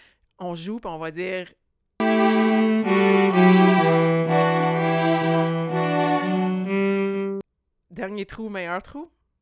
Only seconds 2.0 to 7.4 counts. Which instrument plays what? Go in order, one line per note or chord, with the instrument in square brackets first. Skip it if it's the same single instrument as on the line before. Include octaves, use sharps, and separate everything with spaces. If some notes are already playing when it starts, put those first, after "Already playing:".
Already playing: [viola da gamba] A3 [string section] E4 G4
[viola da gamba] G3 [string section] F#4 A4
[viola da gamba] F#3 [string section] E4 G4
[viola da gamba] E3
[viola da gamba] E3 [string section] D4 F#4
[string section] E4 G4
[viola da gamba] E3
[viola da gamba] E3 [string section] D4 F#4
[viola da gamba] F#3
G3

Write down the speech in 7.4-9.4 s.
dernier trou, meilleur trou.